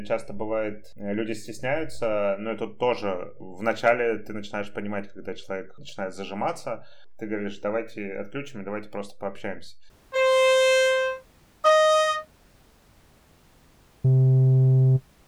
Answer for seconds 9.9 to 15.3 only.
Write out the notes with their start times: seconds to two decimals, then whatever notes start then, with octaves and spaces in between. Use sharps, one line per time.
10.15 C5
11.64 D#5
14.04 C3